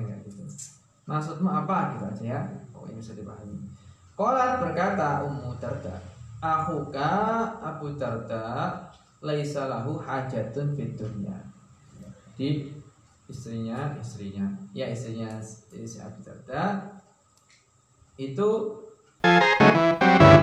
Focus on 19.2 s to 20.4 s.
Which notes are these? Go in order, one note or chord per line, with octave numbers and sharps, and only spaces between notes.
F3 A4 G#5
G#4 C5 A#5
C#3 F#3 G#3 A3 D#4
E3
F#3 G3 C4
D2 G2 C#3 E3 E4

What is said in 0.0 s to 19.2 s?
enggak gitu Maksudmu apa gitu aja ya Oh ini bisa dipahami Kolat berkata Ummu Darda Ahuka Abu Darda Laisa lahu hajatun fid dunya di istrinya istrinya ya istrinya istri Abi Darda itu